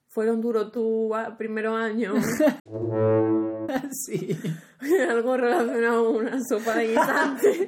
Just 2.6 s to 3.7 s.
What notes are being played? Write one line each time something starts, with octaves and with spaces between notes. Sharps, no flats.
A2
A#2
A2